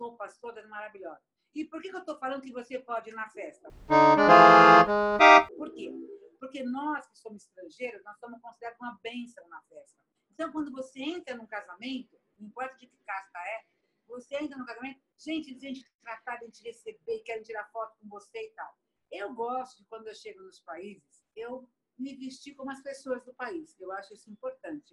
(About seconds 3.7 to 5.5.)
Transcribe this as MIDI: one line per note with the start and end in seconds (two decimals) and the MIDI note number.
3.90 4.14 50
3.90 4.14 63
4.17 4.28 56
4.17 4.28 62
4.28 4.81 52
4.28 4.81 53
4.28 4.81 57
4.28 4.81 65
4.28 4.81 68
4.28 4.81 72
4.87 5.16 56
5.20 5.37 63
5.20 5.37 67
5.20 5.37 76
5.20 5.37 77
5.20 5.37 86
5.20 5.37 87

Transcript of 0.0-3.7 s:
roupas todas maravilhosas. E por que, eu estou falando que você pode ir na festa?